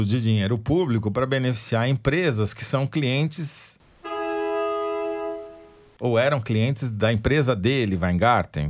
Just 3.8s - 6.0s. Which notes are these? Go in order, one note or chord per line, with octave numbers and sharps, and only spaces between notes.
E4 G#4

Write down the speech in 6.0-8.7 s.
ou eram clientes da empresa dele, Weingarten.